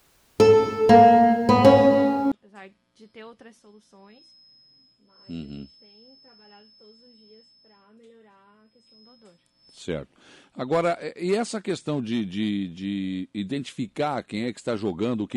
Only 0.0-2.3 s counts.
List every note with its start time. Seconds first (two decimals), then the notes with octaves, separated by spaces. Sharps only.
0.40 A4
0.89 A#3
1.49 B3
1.65 C#4